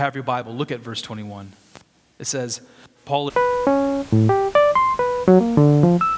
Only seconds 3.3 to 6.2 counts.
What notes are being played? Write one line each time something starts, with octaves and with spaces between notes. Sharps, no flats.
B4
C#4
A2
G4
D5
C6
B4
F#3
A#3
D3
F3
E6